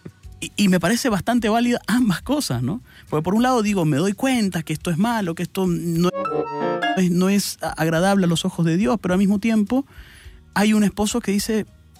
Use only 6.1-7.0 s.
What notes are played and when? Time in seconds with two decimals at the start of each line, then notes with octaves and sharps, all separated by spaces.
6.11 G#2 G3 C#5
6.25 D#2 D3 D#3 E6
6.46 D3 A#5
6.60 F3 A#3
6.82 D4 D#4 F5 G#6 F7